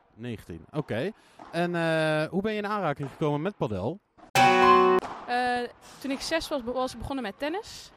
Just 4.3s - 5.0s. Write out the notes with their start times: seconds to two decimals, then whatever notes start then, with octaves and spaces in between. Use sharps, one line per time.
4.35 F#3 B3 F#4 G5
4.62 C6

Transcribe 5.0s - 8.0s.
Uh, toen ik zes was, was ik begonnen met tennis.